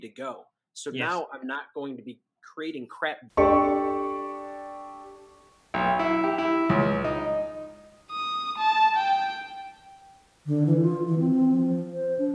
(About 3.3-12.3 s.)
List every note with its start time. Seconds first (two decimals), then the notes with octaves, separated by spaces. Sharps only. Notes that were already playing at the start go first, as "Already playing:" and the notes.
3.37 D4 G4 A4 D5 C#6
5.74 B1
5.99 E4
6.24 G4
6.38 E4
6.69 C#2
7.04 D#4
8.11 D#6
8.58 A5
8.97 G5
10.47 D3
10.66 E3
10.82 F4
11.07 E3
11.19 C4
11.52 F3
11.92 C5
12.19 D4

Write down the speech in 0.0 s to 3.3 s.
to go. So yes. now I'm not going to be creating crap